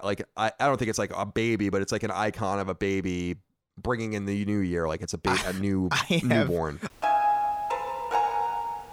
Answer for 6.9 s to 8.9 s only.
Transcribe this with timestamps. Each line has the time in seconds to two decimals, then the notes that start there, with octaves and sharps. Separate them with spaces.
7.02 C#3 E5 G#5
7.70 A4 B4 C5 A#5
8.11 A#4 F#5 G#5 A#5